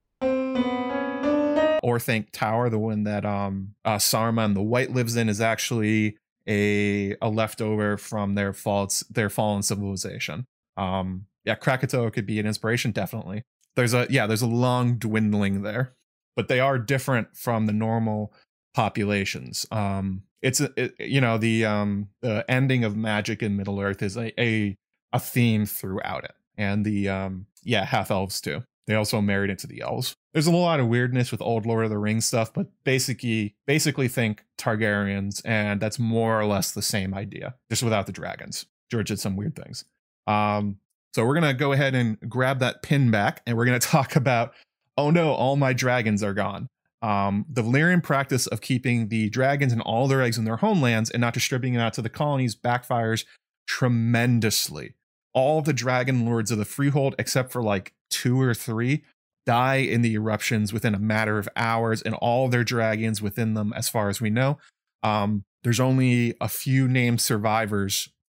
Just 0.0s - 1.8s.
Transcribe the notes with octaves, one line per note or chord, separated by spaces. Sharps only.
C4
B3
C#4
D4
D#4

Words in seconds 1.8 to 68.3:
Orthanc Tower, the one that um, uh, Saruman the White lives in, is actually a a leftover from their faults, their fallen civilization. Um, yeah, Krakatoa could be an inspiration, definitely. There's a yeah, there's a long dwindling there, but they are different from the normal populations. Um, it's it, you know the um the ending of magic in Middle Earth is a, a a theme throughout it. And the um yeah, half elves too. They also married into the elves. There's a lot of weirdness with old Lord of the Rings stuff, but basically basically think Targaryens, and that's more or less the same idea, just without the dragons. George did some weird things. Um, so we're gonna go ahead and grab that pin back, and we're gonna talk about oh no, all my dragons are gone. Um, the Valyrian practice of keeping the dragons and all their eggs in their homelands and not distributing it out to the colonies backfires tremendously. All the dragon lords of the freehold, except for like two or three, die in the eruptions within a matter of hours, and all their dragons within them, as far as we know. Um, there's only a few named survivors